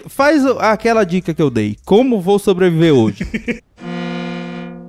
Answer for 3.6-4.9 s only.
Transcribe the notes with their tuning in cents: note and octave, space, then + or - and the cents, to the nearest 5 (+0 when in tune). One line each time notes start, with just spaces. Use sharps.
F3 +0 B3 -45